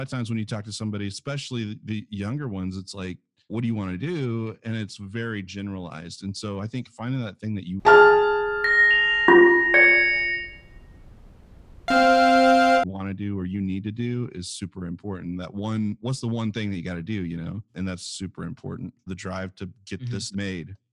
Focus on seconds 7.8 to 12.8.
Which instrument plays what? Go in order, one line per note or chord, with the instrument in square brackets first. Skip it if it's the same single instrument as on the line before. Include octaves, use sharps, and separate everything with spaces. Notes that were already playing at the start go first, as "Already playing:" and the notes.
[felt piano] G#4 A5 F6
[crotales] A#6
F7
[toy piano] F4
[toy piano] D5 [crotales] C#7
[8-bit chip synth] C4 F5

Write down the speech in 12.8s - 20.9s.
want to do or you need to do is super important. That one, what's the one thing that you got to do, you know? And that's super important. The drive to get Mhm. this made.